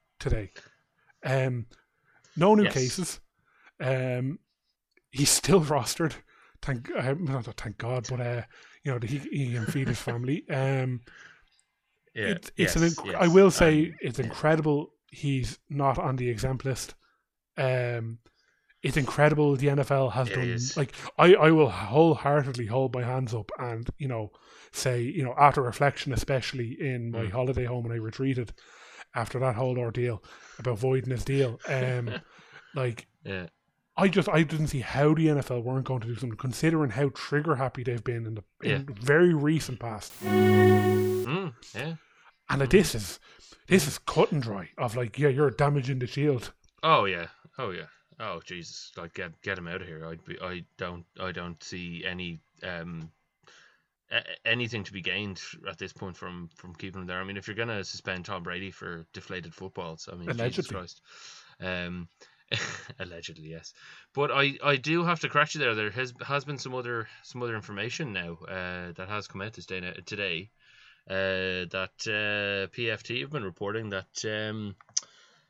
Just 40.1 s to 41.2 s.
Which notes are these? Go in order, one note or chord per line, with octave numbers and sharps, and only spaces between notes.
G#2 F#4